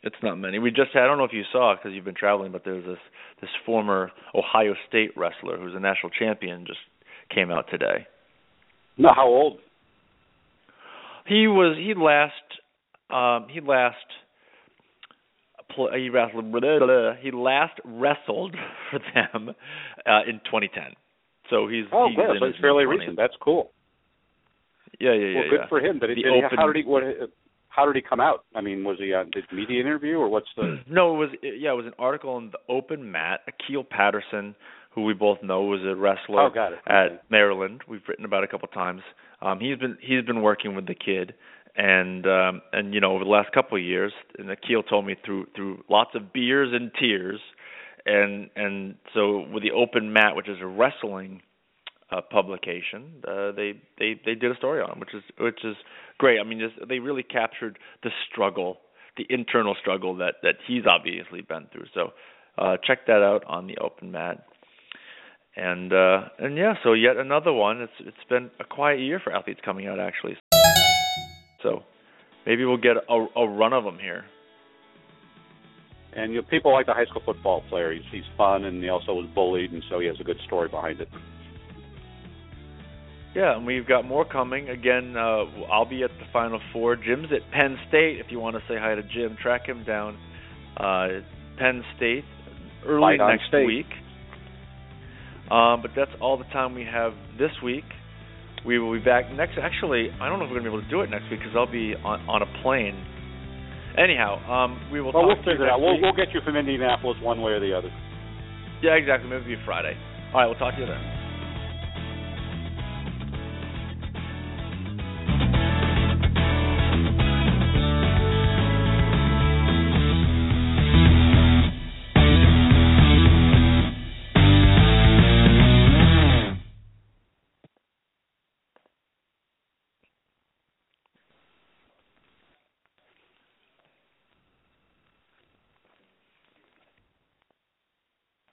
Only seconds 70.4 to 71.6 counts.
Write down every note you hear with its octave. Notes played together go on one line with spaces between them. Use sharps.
E5
G#5
F#5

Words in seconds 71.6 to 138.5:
So maybe we'll get a, a run of them here. And you know, people like the high school football player. He's he's fun, and he also was bullied, and so he has a good story behind it. Yeah, and we've got more coming. Again, uh I'll be at the Final Four. Jim's at Penn State. If you want to say hi to Jim, track him down. Uh Penn State early Fight on next State. week. Um, but that's all the time we have this week. We will be back next. Actually, I don't know if we're gonna be able to do it next week because I'll be on on a plane. Anyhow, um, we will. Well, talk we'll to you figure it out. We'll we'll get you from Indianapolis one way or the other. Yeah, exactly. Maybe it'll be Friday. All right, we'll talk to you then.